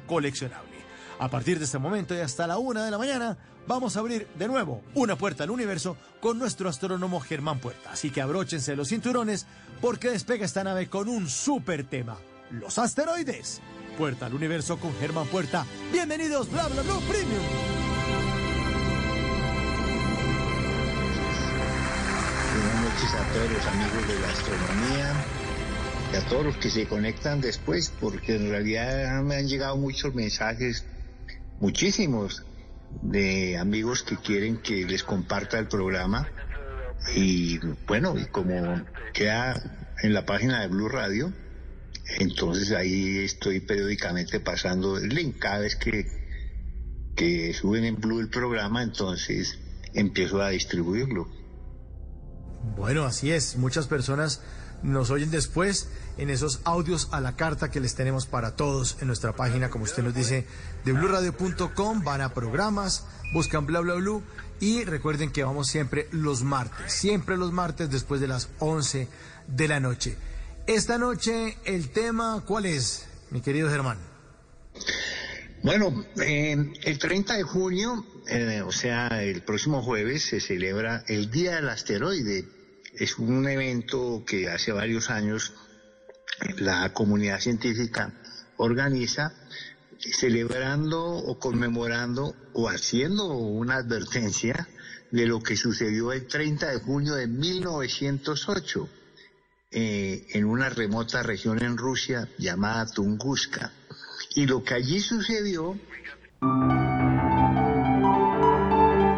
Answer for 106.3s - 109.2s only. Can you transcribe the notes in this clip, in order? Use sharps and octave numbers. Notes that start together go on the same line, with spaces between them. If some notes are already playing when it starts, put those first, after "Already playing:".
C3 D6
C2
F#5
C3
C2
C2 A5
A5
C2 G5
D2 F#5
C3
G5
G3
B5
G3 A5
D2
B5
G3
D2 A5
G3
G5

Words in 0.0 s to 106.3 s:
coleccionable. A partir de este momento y hasta la una de la mañana, vamos a abrir de nuevo una puerta al universo con nuestro astrónomo Germán Puerta. Así que abróchense los cinturones porque despega esta nave con un super tema: los asteroides. Puerta al universo con Germán Puerta. Bienvenidos, bla bla bla premium. Noches a todos los amigos de la astronomía y a todos los que se conectan después, porque en realidad me han llegado muchos mensajes, muchísimos, de amigos que quieren que les comparta el programa. Y bueno, y como queda en la página de Blue Radio, entonces ahí estoy periódicamente pasando el link. Cada vez que, que suben en Blue el programa, entonces empiezo a distribuirlo. Bueno, así es. Muchas personas nos oyen después en esos audios a la carta que les tenemos para todos en nuestra página, como usted nos dice, de blurradio.com. Van a programas, buscan bla bla bla y recuerden que vamos siempre los martes, siempre los martes después de las 11 de la noche. Esta noche el tema, ¿cuál es, mi querido Germán? Bueno, eh, el 30 de junio, eh, o sea, el próximo jueves, se celebra el Día del Asteroide. Es un evento que hace varios años la comunidad científica organiza, celebrando o conmemorando o haciendo una advertencia de lo que sucedió el 30 de junio de 1908 eh, en una remota región en Rusia llamada Tunguska. Y lo que allí sucedió